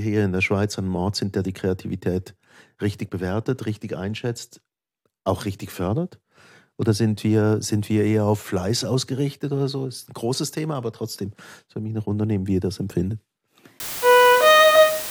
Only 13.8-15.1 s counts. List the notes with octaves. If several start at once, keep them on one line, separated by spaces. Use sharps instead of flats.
B4
D#5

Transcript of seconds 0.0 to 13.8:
hier in der Schweiz ein Ort sind, der die Kreativität richtig bewertet, richtig einschätzt, auch richtig fördert. Oder sind wir, sind wir eher auf Fleiß ausgerichtet oder so? Ist ein großes Thema, aber trotzdem soll mich noch unternehmen, wie ihr das empfindet.